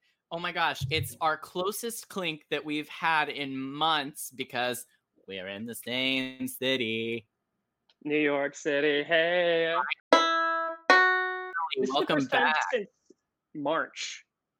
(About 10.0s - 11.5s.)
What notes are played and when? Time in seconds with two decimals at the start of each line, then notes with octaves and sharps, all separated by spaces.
10.13 E4
10.90 F#4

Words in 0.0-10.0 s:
Oh my gosh, it's our closest clink that we've had in months because we're in the same city. New York City. Hey.